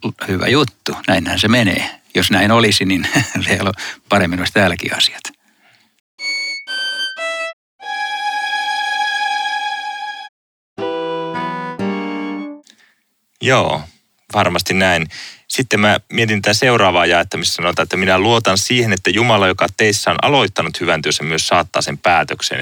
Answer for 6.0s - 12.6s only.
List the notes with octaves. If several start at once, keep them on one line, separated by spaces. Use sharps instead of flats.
C#7
G6
E5
G5 G#5 G#6
E3 E4 G4 B4
F#3 B3
G3 G#3 A#3 D4 C#6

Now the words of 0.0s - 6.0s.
Hyvä juttu, näinhän se menee. Jos näin olisi, niin siellä paremmin olisi täälläkin asiat.